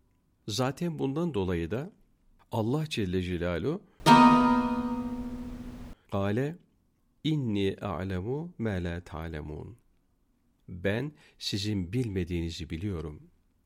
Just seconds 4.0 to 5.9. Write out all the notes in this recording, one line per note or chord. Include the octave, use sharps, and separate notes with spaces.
A#3 B3 A#4 D#5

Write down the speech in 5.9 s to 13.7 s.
Gale inni a'lemu ma la ta'lemun. Ben sizin bilmediğinizi biliyorum